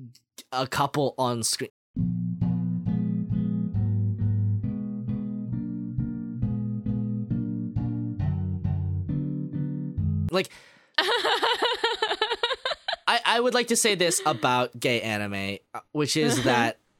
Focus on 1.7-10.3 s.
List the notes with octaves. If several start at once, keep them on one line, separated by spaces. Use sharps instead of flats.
A#2 F3 B3
A#2 F3 B3
A#2 F3 G#3 B3
A#2 F3 G#3 B3
G#2 F#3 A#3
G#2 F#3 A#3
B2 G#3 B3
B2 G#3 B3
B2 F#3 A#3 D4
B2 F#3 A#3 D4
A#2 G#3 B3
A#2 G#3 B3
A#2 F#3 A#3 D4
A#2 F#3 A#3 D4
F#2 D3 F#3
F#2 D3 F#3
D3 F#3 B3 D4
D3 F#3 B3 D4
F#2 D#3 G#3